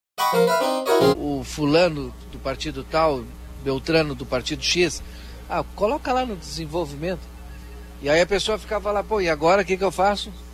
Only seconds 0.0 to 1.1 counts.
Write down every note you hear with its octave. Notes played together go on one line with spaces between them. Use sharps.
D#5 F#5 G5 B5 C#6 D6
F3 A#3 A#4
B4 E5 F5
C4 D4 D#4
E4 F#4 A#4 C#5 D#5
A#1 C#3 C4 F4 G#4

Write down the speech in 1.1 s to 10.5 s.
o fulano do partido tal, Beltrano do partido X, ah, coloca lá no desenvolvimento. E aí a pessoa ficava lá, pô, e agora o que, que eu faço?